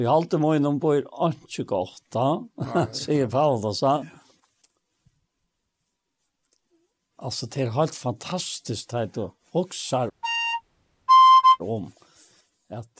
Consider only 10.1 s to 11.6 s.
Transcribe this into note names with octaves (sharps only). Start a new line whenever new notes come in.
A#5
C6
C6